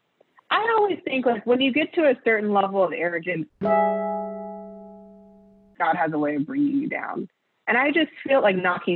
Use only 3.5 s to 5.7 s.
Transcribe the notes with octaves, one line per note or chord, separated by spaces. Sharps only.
G3 G#4 E5